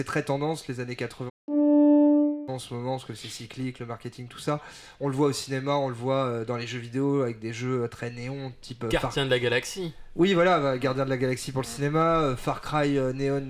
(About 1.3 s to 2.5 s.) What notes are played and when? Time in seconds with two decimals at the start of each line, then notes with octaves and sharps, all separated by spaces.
1.49 D4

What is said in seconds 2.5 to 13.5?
en ce moment, parce que c'est cyclique, le marketing, tout ça. On le voit au cinéma, on le voit euh, dans les jeux vidéo avec des jeux euh, très néons, type euh, Far Gardien de la galaxie. oui, voilà, bah, Gardien de la Galaxie pour le cinéma, Far Cry euh, Neon